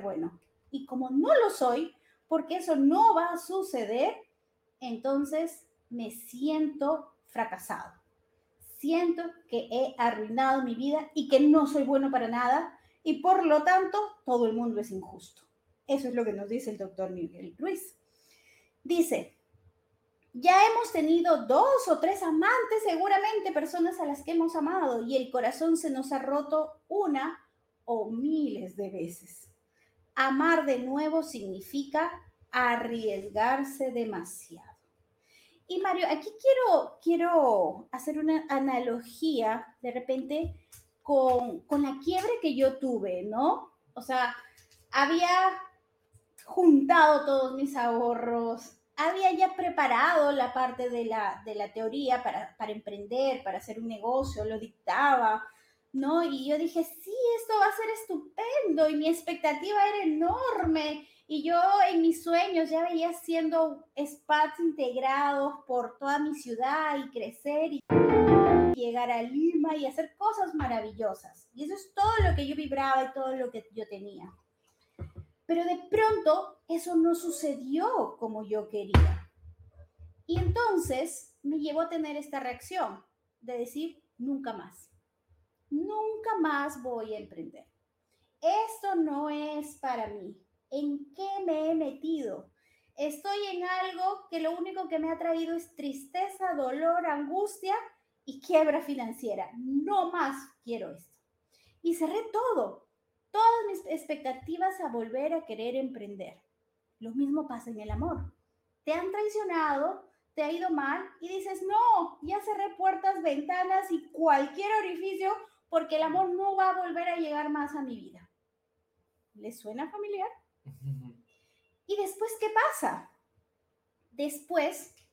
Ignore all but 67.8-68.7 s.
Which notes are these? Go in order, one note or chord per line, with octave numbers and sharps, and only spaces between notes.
D3 F3 A#4
E2 A4
D3 F3 G4
E2 F4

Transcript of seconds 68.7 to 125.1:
llegar a Lima y hacer cosas maravillosas. Y eso es todo lo que yo vibraba y todo lo que yo tenía. Pero de pronto eso no sucedió como yo quería. Y entonces me llevó a tener esta reacción de decir, nunca más. Nunca más voy a emprender. Esto no es para mí ¿En qué me he metido? Estoy en algo que lo único que me ha traído es tristeza, dolor, angustia y quiebra financiera. No más quiero esto. Y cerré todo, todas mis expectativas a volver a querer emprender. Lo mismo pasa en el amor. Te han traicionado, te ha ido mal y dices, no, ya cerré puertas, ventanas y cualquier orificio porque el amor no va a volver a llegar más a mi vida. ¿Les suena familiar? ¿Y después qué pasa? Después,